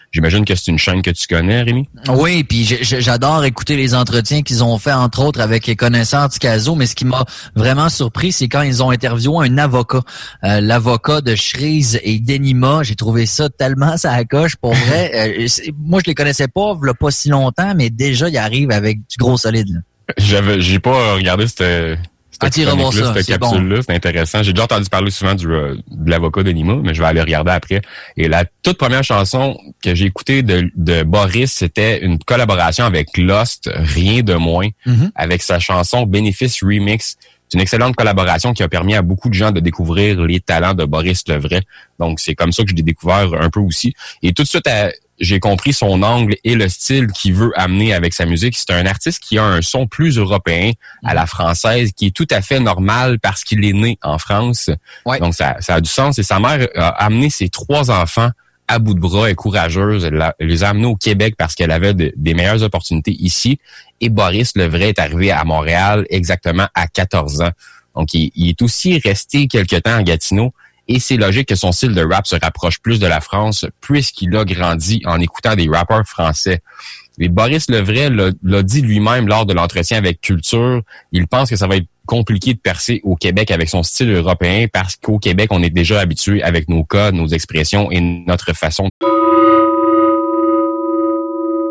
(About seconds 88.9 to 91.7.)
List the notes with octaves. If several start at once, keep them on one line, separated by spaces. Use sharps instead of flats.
E4 F4 C#5 B5 D#6